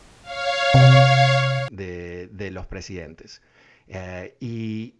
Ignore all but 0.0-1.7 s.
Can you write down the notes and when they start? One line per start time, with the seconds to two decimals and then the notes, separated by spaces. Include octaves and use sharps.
0.22 C#5 F5
0.74 C3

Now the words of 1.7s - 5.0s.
de, de los presidentes? Eh, y,